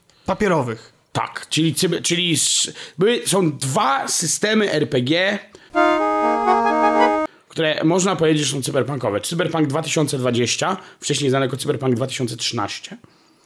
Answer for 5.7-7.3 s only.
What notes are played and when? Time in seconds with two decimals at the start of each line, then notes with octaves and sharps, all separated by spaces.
5.75 D#4 F4 F5
5.99 G#4
6.23 A#3
6.46 A#3 F#4 F#5
6.64 G#4 G#5
6.70 D#4
6.82 G#4 G#5
6.94 G#4
7.00 B4 B5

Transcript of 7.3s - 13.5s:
które można powiedzieć, że są cyberpunkowe. Cyberpunk 2020, wcześniej znany jako Cyberpunk 2013